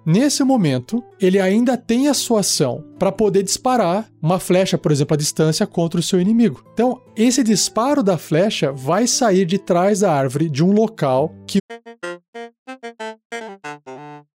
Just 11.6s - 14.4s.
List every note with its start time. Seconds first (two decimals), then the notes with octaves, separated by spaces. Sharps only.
11.70 A#3
11.86 A#3
12.03 F3
12.35 A#3
12.68 C4
12.83 A#3
13.00 A3
13.32 A#3
13.41 A3
13.48 G3
13.64 D3
13.87 C3
13.97 D3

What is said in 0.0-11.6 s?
Nesse momento, ele ainda tem a sua ação para poder disparar uma flecha, por exemplo, à distância contra o seu inimigo. Então, esse disparo da flecha vai sair de trás da árvore de um local que